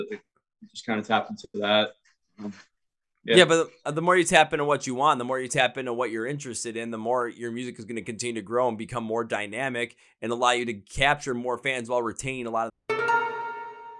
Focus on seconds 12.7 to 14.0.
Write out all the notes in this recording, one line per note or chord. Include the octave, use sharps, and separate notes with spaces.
A4
A#4
A#5